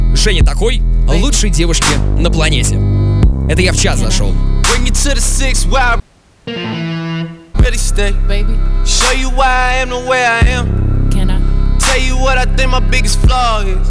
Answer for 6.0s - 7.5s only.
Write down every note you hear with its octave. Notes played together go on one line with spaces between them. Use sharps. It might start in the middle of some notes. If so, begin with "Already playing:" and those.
A#3
F3
A2
E3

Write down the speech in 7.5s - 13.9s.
really stay. Baby? Show you why I am the way I am. Can I? Tell you what I think my biggest flaw is.